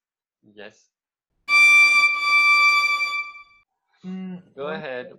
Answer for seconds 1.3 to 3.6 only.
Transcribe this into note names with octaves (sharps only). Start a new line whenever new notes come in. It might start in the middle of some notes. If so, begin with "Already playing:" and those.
D6
D6